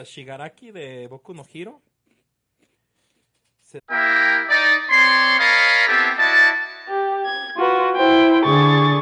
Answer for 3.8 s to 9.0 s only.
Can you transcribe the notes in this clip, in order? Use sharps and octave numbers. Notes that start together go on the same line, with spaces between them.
A#3 E4 G4 A#4 E5 G5
D#4 D5
C4 C#5 D5 C6
A#4 C#5 D#5 F5 A5 B5
B3 C4 E4 G4 A4
E4 F#4 D5 D#5 A5
G4
G#6
F4 F#4 B4
E4 C5 G5
D3 G#4 C#6 A6